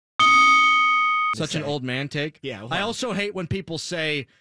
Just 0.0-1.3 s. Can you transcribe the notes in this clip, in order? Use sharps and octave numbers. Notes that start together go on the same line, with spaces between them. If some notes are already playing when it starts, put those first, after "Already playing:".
D#6 C#7 G7